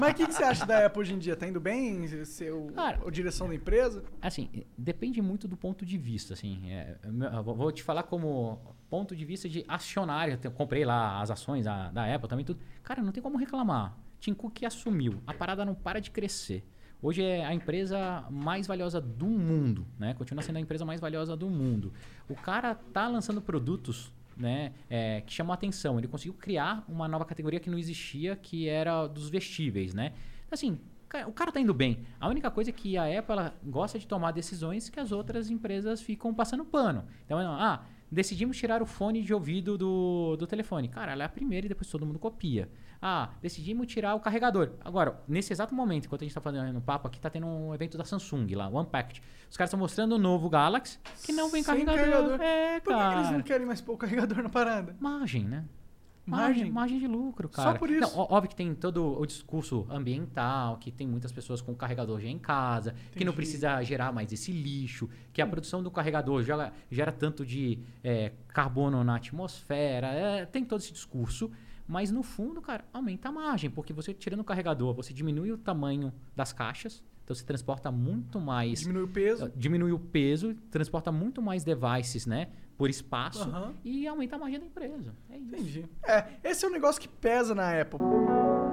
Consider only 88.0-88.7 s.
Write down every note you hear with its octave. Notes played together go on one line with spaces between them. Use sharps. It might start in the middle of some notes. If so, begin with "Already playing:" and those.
Already playing: E2 B2 F#3
A3
B3
C#4